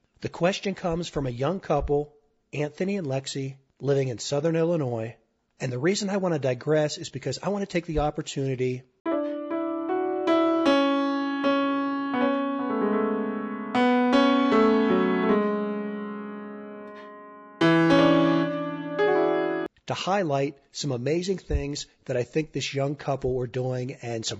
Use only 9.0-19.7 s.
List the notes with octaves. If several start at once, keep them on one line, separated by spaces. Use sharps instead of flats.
E4
D4
E4
F#4
E4
C#4
C#4
B3
C#4
B3
A3
G#3
A3
B3
C#4
A3
F#3
A3
G#3
E3
C#4
D4
G#4
F#4
E4